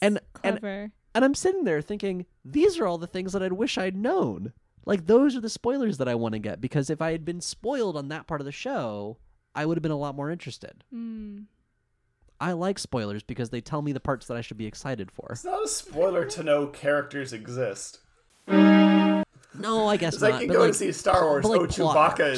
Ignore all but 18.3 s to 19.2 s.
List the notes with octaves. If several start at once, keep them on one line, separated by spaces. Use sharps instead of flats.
G3 D#4 G#5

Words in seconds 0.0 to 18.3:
And- and- clever. And I'm sitting there thinking, these are all the things that I'd wish I'd known. Like those are the spoilers that I want to get because if I had been spoiled on that part of the show, I would have been a lot more interested. Hmm. I like spoilers because they tell me the parts that I should be excited for. It's not a spoiler to know characters exist.